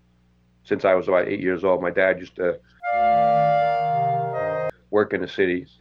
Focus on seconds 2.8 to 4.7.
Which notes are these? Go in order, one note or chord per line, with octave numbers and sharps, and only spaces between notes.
D2 D5 F5
D#3
D#3
D#3
C3
D#3
G2 C5 D#5